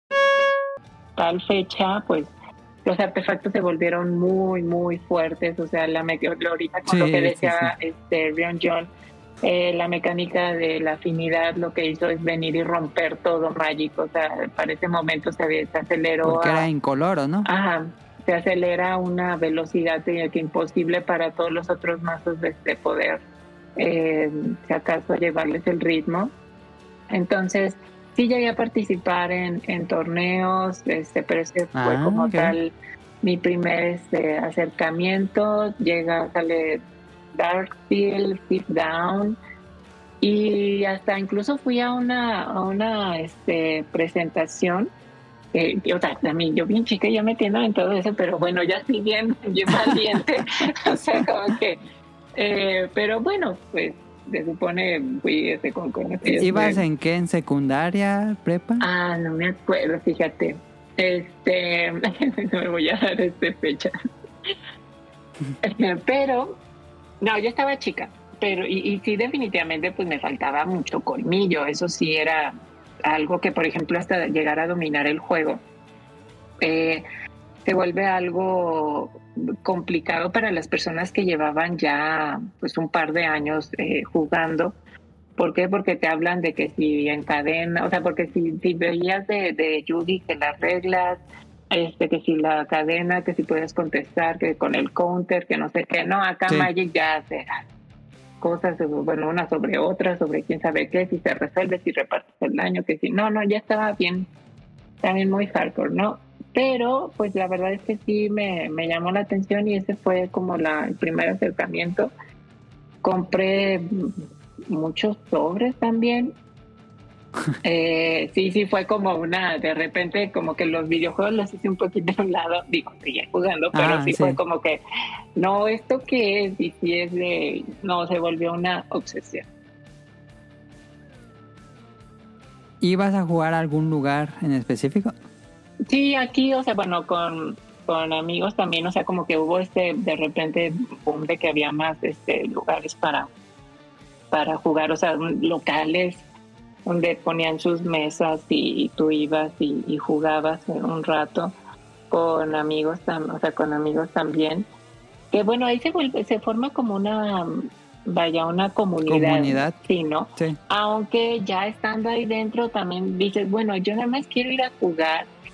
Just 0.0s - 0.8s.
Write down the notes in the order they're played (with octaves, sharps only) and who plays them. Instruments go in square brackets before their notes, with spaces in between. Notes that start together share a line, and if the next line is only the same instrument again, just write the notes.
[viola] C#5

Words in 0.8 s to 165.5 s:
tal fecha, pues los artefactos se volvieron muy, muy fuertes. O sea, la meteorita, con Sí, lo que sí, decía este Rion John, eh, la mecánica de la afinidad lo que hizo es venir y romper todo mágico. O sea, para ese momento se, se aceleró. Porque era incoloro, ¿no? Ajá, se acelera a una velocidad que imposible para todos los otros mazos de, de poder, eh, si acaso, llevarles el ritmo. Entonces, sí llegué a participar en, en torneos, este, pero ese fue Ah, como tal mi primer este, acercamiento. Llega, sale Darkfield, Sit Down. Y hasta incluso fui a una, a una este, presentación. eh, o sea, también yo bien chica ya metiendo en todo eso, pero bueno, ya estoy bien, bien valiente. o sea, como que. eh, pero bueno, pues se supone fui este, con, con este- ¿Ibas en qué? ¿En secundaria, prepa? Ah, no me acuerdo, fíjate. Este, no me voy a dar este fecha. pero, no, yo estaba chica, pero, y, y sí, definitivamente, pues me faltaba mucho colmillo. Eso sí era algo que, por ejemplo, hasta llegar a dominar el juego, eh, se vuelve algo complicado para las personas que llevaban ya, pues, un par de años eh, jugando. ¿Por qué? Porque te hablan de que si encadena, o sea, porque si, si veías de, de Yugi que las reglas, este, que si la cadena, que si puedes contestar, que con el counter, que no sé qué, no, acá Sí. Magic ya hace cosas, bueno, una sobre otra, sobre quién sabe qué, si se resuelve, si repartes el daño, que si, no, no, ya estaba bien, también muy hardcore, ¿no? Pero, pues la verdad es que sí me, me llamó la atención y ese fue como la, el primer acercamiento. Compré muchos sobres también. Eh, sí, sí, fue como una, de repente, como que los videojuegos los hice un poquito a un lado. Digo, seguía jugando, pero Ah, sí, sí. fue como que, no, ¿esto qué es? Y sí es de, no, se volvió una obsesión. ¿Ibas a jugar a algún lugar en específico? Sí, aquí, o sea, bueno, con, con amigos también, o sea, como que hubo este, de repente, boom de que había más este, lugares para, para jugar, o sea, locales donde ponían sus mesas y, y tú ibas y, y jugabas un rato con amigos, o sea, con amigos también. Que bueno, ahí se vuelve, se forma como una, vaya, una comunidad. Comunidad. Sí, ¿no? Sí. aunque ya estando ahí dentro también dices, bueno, yo nada más quiero ir a jugar,